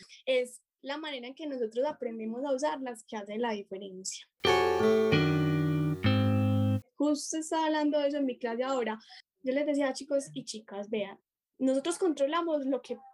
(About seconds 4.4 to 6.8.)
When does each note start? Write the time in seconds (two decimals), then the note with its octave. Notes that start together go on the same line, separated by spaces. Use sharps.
4.45 F2 F#4 G4 A4 C#5 G#5
4.80 A2 A3
5.12 F#2 D#3 D4
6.04 G#2 C4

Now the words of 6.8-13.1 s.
Justo estaba hablando de eso en mi clase ahora. Yo les decía, chicos y chicas, vean, nosotros controlamos lo que